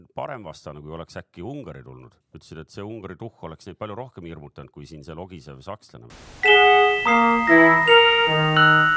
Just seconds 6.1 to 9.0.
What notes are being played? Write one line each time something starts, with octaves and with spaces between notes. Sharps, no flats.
G#4 F#5 B6 E7 G7
A#3 A#5 D#6 C7
E3 E4 A#6
A#4 C#7 F7
D#3
E6 F#6 F#7